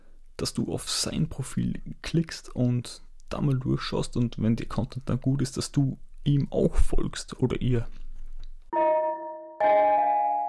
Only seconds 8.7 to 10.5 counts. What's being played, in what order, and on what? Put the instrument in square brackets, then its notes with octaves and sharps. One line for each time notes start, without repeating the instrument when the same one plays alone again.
[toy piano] E4 D#5
[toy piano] D4 D#5 [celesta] G#5
[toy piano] F5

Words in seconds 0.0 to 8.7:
dass du auf sein Profil klickst und da mal durchschaust und wenn der Content dann gut ist, dass du ihm auch folgst oder ihr.